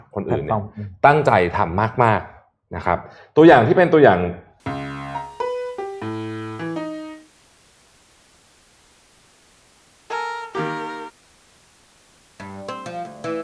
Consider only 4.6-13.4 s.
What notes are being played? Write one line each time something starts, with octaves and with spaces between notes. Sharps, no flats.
C#2
A#5
B4
G4
A2
E3
D#4
A4 A#4 G#5
D#3 A#3 G4 A#4
G2
C4
F3
D2
E3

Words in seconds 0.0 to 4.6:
คนอื่นเนี่ยตั้งใจทำมากๆนะครับตัวอย่างที่เป็นตัวอย่าง